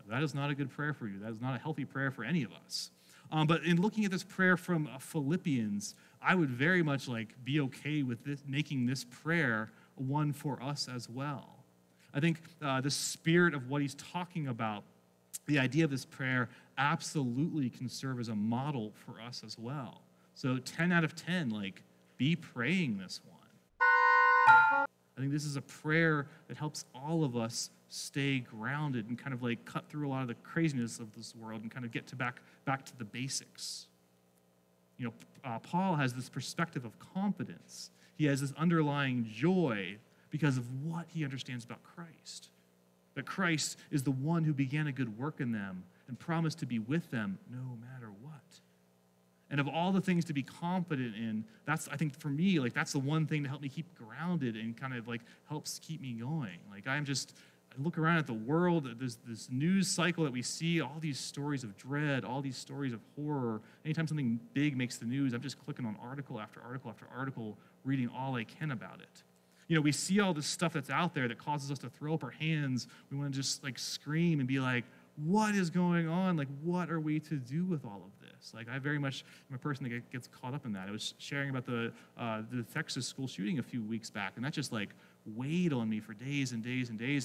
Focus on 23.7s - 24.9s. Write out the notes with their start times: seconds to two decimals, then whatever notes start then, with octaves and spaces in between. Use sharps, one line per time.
23.81 B4 A#5 C6
24.47 A5 F6
24.71 C#4